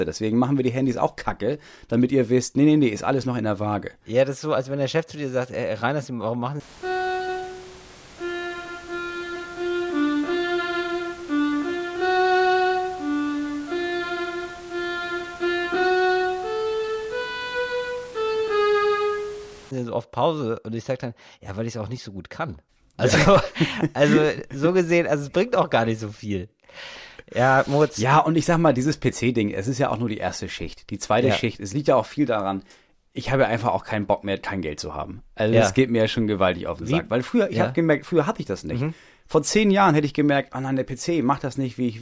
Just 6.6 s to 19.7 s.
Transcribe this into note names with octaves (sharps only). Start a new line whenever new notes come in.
F#4
F4
F4
F4
D4
F4
D4
F4
F#4
D4
F4
F4
F4
F#4
A4
B4
A4
G#4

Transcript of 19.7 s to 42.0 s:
Sie denn so oft Pause? Und ich sag dann, ja, weil ich es auch nicht so gut kann. Also, also so gesehen, also es bringt auch gar nicht so viel. Ja, Moritz. Ja, und ich sag mal, dieses PC-Ding, es ist ja auch nur die erste Schicht. Die zweite Ja. Schicht, es liegt ja auch viel daran, ich habe ja einfach auch keinen Bock mehr, kein Geld zu haben. Also Ja. das geht mir ja schon gewaltig auf den Sack. Weil früher, ich Ja. Mhm. habe gemerkt, früher hatte ich das nicht. Vor zehn Jahren hätte ich gemerkt, oh nein, der PC macht das nicht, wie ich